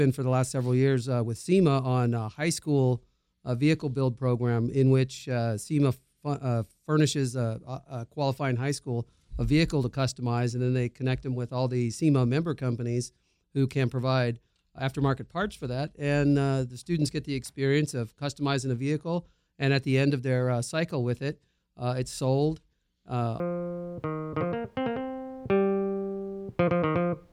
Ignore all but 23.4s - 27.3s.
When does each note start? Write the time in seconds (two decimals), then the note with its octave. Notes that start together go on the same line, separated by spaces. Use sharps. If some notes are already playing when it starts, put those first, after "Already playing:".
Already playing: F3
24.04 D#3
24.36 D#3
24.41 F3
24.53 A#3
24.77 C4
24.86 A#3
24.96 C4
25.50 G3
26.59 F3
26.71 F3
26.84 D#3
26.96 F3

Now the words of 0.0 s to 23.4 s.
been for the last several years uh, with SEMA on high school uh, vehicle build program in which uh, SEMA uh, furnishes a, a a qualifying high school a vehicle to customize, and then they connect them with all the SEMA member companies who can provide aftermarket parts for that. And uh, the students get the experience of customizing a vehicle, and at the end of their uh, cycle with it, it's sold uh,